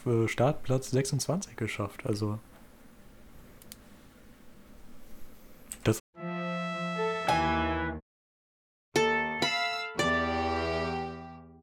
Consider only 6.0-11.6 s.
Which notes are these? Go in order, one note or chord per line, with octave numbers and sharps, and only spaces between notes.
F3 E5
A4
D#2 E3 G#5
D#2 A4
F5 B5 E6
E2 G4 D5